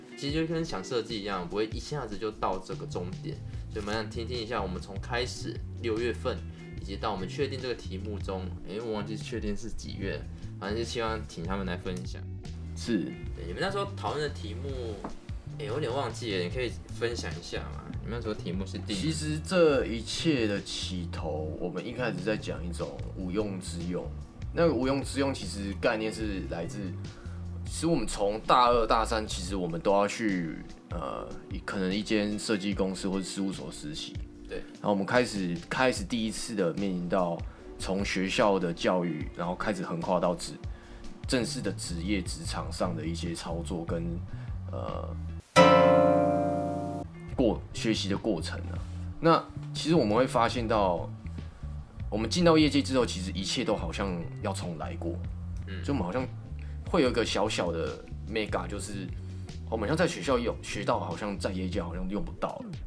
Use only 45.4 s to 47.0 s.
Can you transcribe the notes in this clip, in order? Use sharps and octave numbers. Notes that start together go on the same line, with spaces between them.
F#2 D3 F3 C4 E5 B5